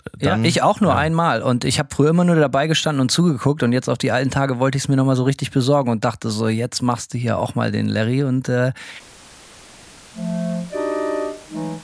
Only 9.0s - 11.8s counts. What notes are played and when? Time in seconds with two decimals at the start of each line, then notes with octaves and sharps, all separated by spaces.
10.15 F3 A3
10.71 D4 D#4 F#4 G4 D5 D#5
11.49 E3 F#3 G#3 A3 D#4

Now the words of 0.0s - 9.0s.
Dann, ja, ich auch nur ja. einmal. Und ich habe früher immer nur dabei gestanden und zugeguckt. Und jetzt auf die alten Tage wollte ich es mir nochmal so richtig besorgen und dachte so, jetzt machst du hier auch mal den Larry und äh,